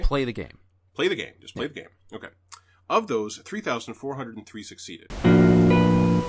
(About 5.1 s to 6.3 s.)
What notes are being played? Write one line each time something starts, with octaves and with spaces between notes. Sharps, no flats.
A2 F3 A#3 D4 F#4
B4